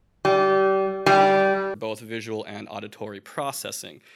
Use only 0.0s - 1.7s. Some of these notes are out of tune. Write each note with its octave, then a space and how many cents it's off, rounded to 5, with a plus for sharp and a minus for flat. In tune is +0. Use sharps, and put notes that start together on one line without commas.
G3 -25
G3 -15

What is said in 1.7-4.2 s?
both visual and auditory processing.